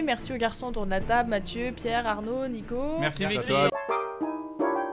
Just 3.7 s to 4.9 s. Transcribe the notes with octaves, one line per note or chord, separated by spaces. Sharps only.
C#5 E5 A5 C6
G4 A#4 E5 C6 D6 D#6
D#4 E4 G#5
D4 E4 F4 G4 A#4 C#5
C#5 G5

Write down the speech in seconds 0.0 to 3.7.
Merci aux garçons autour de la table, Mathieu, Pierre, Arnaud, Nico. Merci, Merci, Victoria.